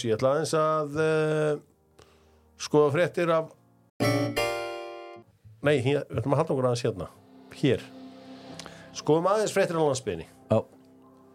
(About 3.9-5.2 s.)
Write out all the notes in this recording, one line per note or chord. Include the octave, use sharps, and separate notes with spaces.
A#1 C#3 D5 E5 C#6
F4 G4 A#4 D5 F5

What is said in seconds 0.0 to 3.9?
Ég ætla aðeins að uh, skoða fréttir af